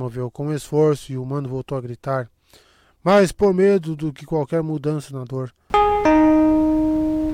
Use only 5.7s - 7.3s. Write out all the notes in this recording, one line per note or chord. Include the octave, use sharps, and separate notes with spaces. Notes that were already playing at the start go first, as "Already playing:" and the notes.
G#4
D#4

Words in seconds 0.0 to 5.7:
moveu com esforço e o humano voltou a gritar, mais por medo do que qualquer mudança na dor,